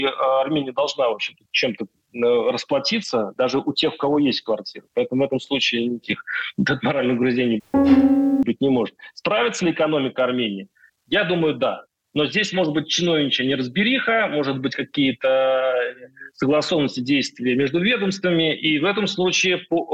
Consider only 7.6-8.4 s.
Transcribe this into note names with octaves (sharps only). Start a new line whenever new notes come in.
C#4
C4